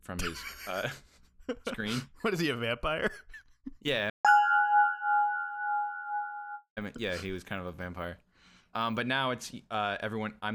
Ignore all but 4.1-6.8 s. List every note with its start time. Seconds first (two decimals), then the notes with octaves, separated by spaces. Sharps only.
4.25 G#5 F6 F#6